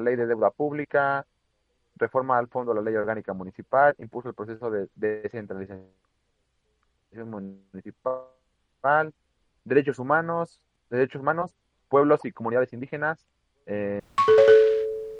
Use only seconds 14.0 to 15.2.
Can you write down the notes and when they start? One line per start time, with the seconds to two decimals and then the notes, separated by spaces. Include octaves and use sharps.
14.18 C#6
14.28 A4
14.38 C#5
14.48 A4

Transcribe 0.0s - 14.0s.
ley de deuda pública, reforma al fondo a la ley orgánica municipal, impulso al proceso de descentralización municipal, derechos humanos, derechos humanos, pueblos y comunidades indígenas,